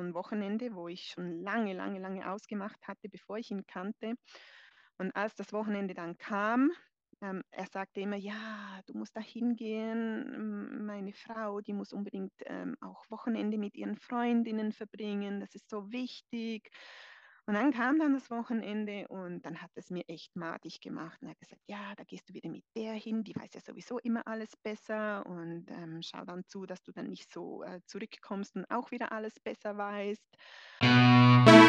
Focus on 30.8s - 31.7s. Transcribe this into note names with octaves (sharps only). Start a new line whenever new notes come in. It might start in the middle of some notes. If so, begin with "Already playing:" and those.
B2
A3 E4